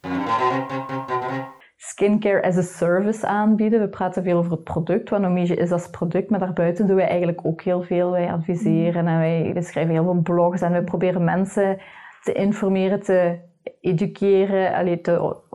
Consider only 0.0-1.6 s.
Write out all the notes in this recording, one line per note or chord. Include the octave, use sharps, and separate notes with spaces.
F2
G2
A2
B2
C3
C3
C3
B2
B2
C3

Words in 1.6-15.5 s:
skincare as a service aanbieden. We praten veel over het product, wat Nomige is als product, maar daarbuiten doen wij eigenlijk ook heel veel. Wij adviseren en wij, schrijven heel veel blogs en we proberen mensen te informeren, te educeren, allee, te,